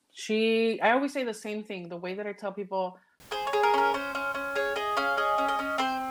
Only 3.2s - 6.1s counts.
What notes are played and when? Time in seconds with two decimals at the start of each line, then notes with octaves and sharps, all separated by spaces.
3.31 G#4 C5
3.47 C#5
3.53 G#4
3.63 A#4
3.74 C#4 A#4
3.94 C#4 C5
4.15 C#4
4.35 C#4
4.55 G#4 C#5
4.76 G#4 D#5
4.97 C#4 F5
5.17 G#4 D#5
5.38 C#4
5.48 D#5
5.59 C#4
5.78 C4 C5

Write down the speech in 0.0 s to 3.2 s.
She I always say the same thing. The way that I tell people,